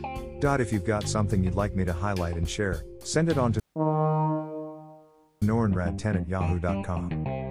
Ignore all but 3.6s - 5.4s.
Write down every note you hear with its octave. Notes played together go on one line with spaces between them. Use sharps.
D#3